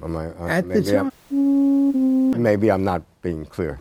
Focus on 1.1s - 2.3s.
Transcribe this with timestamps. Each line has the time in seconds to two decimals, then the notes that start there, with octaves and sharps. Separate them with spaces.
1.32 C#4
1.94 C4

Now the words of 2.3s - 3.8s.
I'm, maybe I'm not being clear.